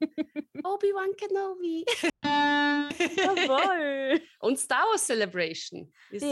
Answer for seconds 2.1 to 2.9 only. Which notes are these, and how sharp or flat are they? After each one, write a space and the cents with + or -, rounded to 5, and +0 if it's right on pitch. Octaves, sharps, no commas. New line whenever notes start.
D4 -20